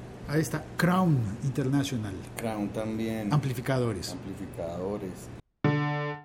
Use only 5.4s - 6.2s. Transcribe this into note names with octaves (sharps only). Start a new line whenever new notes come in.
D3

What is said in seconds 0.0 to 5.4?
ahí está, Crown International. Crown también. Amplificadores. Amplificadores.